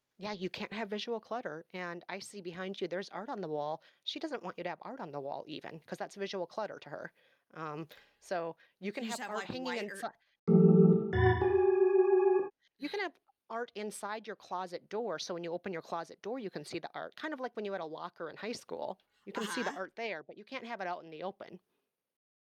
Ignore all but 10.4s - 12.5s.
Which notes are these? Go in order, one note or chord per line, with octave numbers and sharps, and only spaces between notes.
E3 F#3 A3 G4 A4
E2 A2 F#4 F#5 B5 A6
F#4 G4 G#5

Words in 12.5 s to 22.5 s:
You can have art inside your closet door. So when you open your closet door, you can see the art, kind of like when you had a locker in high school. You can see the Uh-huh. art there, but you can't have it out in the open.